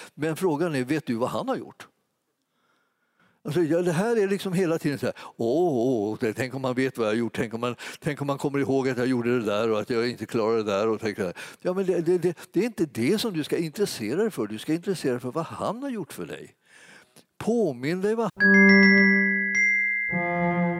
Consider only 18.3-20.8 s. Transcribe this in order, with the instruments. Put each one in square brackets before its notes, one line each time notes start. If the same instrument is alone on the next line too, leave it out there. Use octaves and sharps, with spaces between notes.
[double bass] G3 [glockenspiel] G#6
[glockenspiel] C7
B6
B6
B6
C7
[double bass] F3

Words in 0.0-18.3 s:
Men frågan är, vet du vad han har gjort? Alltså, ja, det här är liksom hela tiden så här, åh, åh, tänk om man vet vad jag har gjort, tänk om, man, tänk om man kommer ihåg att jag gjorde det där och att jag inte klarade det där. Och tänker, ja, men det, det, det, det är inte det som du ska intressera dig för, du ska intressera dig för vad han har gjort för dig. Påminn dig vad